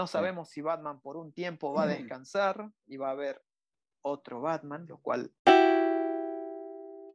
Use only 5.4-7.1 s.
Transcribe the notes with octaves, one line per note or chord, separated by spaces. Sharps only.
E4 F#4 G4